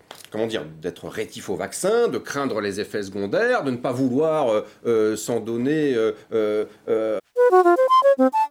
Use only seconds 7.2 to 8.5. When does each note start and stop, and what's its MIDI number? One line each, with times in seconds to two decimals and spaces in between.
7.37 7.51 71
7.51 7.63 66
7.64 7.75 65
7.77 7.87 72
7.89 8.02 84
8.03 8.12 73
8.18 8.27 60
8.33 8.43 81